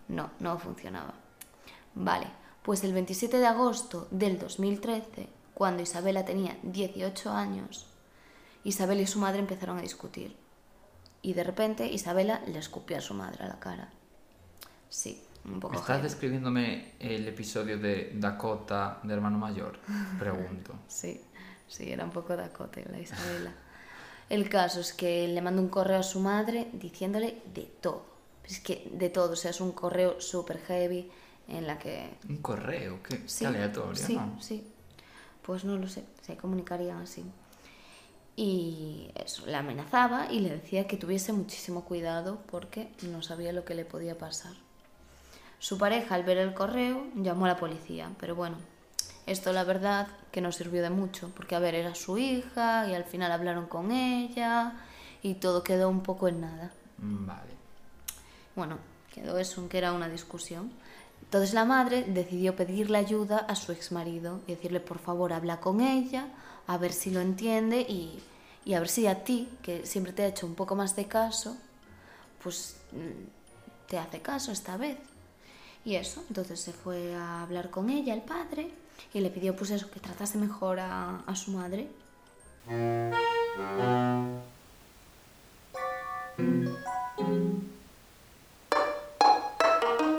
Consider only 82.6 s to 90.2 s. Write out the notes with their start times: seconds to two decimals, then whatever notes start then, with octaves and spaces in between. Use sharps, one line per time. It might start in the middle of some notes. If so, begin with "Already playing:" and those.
82.66 A#2
83.11 A#4
83.56 G2
83.77 B2
85.74 C5 F#5 C#6 D6 A6 B6
86.38 C3 F3 B3 C4
86.62 C#5 G#6
86.86 F#5 B5
87.18 F3 G3 C4 G#4
88.72 D5
89.21 G#5
89.60 E5
89.82 A#3
89.99 D#4